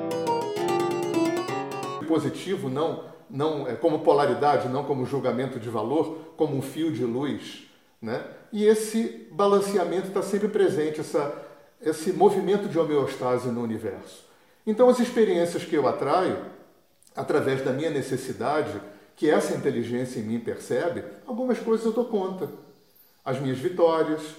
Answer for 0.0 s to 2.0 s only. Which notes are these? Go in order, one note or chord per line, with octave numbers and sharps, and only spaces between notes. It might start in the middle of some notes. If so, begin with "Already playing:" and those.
Already playing: A2 E3 G3
B4
A#4
G#4
G2 D3 F3 G4
G4
G4
G4
G#4
E4
F4
F#4
F#2 C#3 F#3 G4
G4
F#4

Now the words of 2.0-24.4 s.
e positivo, não, não é, como polaridade, não como julgamento de valor, como um fio de luz. Né? E esse balanceamento está sempre presente, essa, esse movimento de homeostase no universo. Então, as experiências que eu atraio, através da minha necessidade, que essa inteligência em mim percebe, algumas coisas eu dou conta. As minhas vitórias,